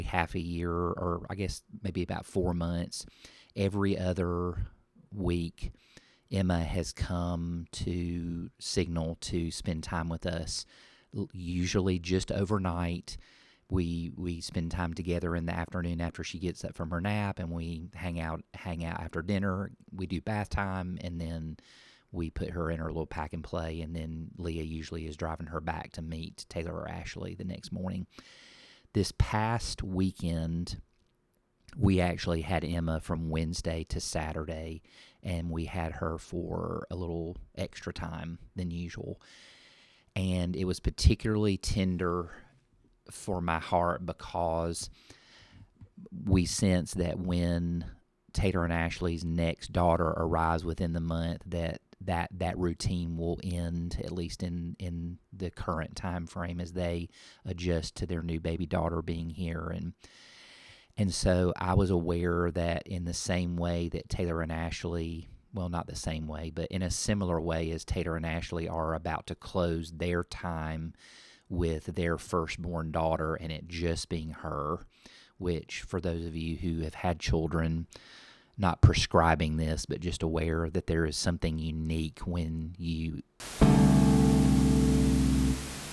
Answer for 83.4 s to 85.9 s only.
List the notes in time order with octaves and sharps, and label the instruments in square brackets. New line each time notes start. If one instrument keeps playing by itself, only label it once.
[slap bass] C2 D3 A3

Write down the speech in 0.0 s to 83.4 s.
half a year, or I guess maybe about four months, every other week, Emma has come to Signal to spend time with us, usually just overnight. We we spend time together in the afternoon after she gets up from her nap, and we hang out hang out after dinner. We do bath time, and then we put her in her little pack and play, and then Leah usually is driving her back to meet Taylor or Ashley the next morning this past weekend, we actually had Emma from Wednesday to Saturday, and we had her for a little extra time than usual. And it was particularly tender for my heart because we sense that when Taylor and Ashley's next daughter arrives within the month, that that that routine will end at least in in the current time frame as they adjust to their new baby daughter being here. And and so I was aware that in the same way that Taylor and Ashley well not the same way but in a similar way as Taylor and Ashley are about to close their time with their firstborn daughter and it just being her which for those of you who have had children not prescribing this, but just aware that there is something unique when you